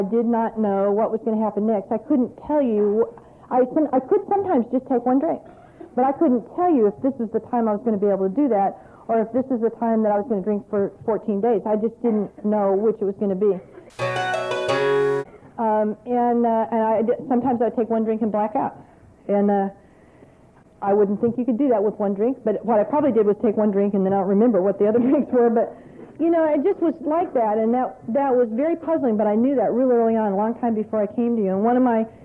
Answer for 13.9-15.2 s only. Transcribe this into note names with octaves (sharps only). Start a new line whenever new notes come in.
B2 F#3
F#5
E5
B4
C#3 F#3 G#4